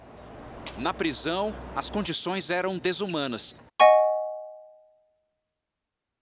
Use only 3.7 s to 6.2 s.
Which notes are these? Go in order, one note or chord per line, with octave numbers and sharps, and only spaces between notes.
D#5 F#5 G#5 C#6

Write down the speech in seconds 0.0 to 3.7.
Na prisão, as condições eram desumanas.